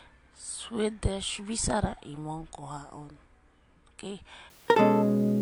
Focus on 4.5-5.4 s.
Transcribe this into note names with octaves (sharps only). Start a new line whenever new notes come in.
A#4
B2 G#3 C#4 A4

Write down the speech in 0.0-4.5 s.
Swedish visa ra imong kuhaon. Okay?